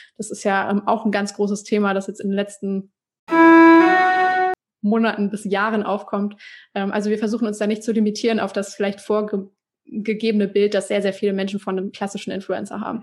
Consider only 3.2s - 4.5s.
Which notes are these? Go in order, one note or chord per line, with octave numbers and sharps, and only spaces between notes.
E4
F#4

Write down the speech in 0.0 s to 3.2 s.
Das ist ja ähm, auch ein ganz großes Thema, das jetzt in den letzten